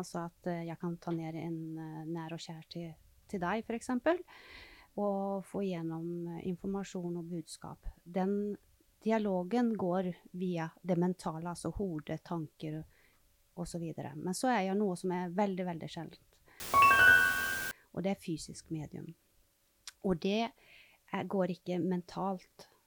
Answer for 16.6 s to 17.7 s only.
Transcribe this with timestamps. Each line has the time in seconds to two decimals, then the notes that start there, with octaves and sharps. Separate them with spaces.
16.74 C#6
16.82 E7
16.91 G6
16.99 F#6
17.08 G6